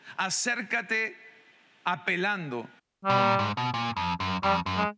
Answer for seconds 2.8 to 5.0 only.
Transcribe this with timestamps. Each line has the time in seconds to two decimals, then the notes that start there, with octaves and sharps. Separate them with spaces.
3.05 B2 G3
3.22 A#2
3.39 G#2
3.57 B2
3.74 A#2
3.97 F2
4.20 F#2
4.43 F2 G3
4.66 F#2
4.77 G#3